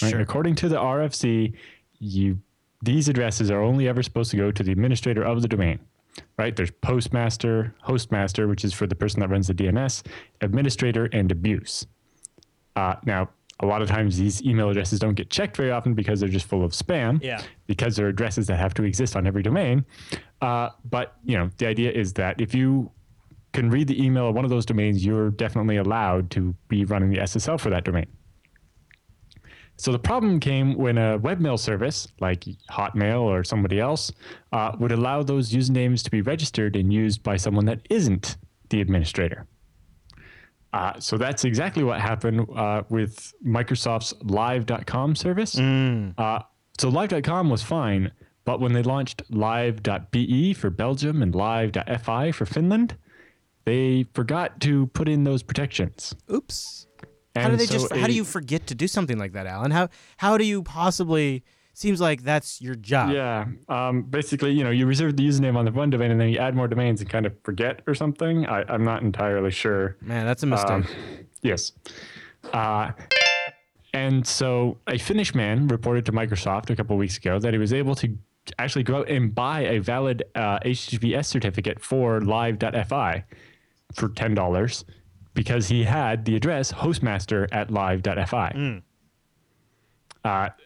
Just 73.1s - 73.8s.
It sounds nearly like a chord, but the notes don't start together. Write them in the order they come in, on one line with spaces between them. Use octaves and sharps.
C5 D5 F5 A5